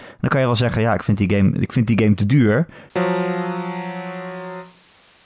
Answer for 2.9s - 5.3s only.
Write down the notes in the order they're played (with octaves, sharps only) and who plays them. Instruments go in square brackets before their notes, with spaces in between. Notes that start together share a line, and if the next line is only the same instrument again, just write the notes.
[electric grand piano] F3 F#3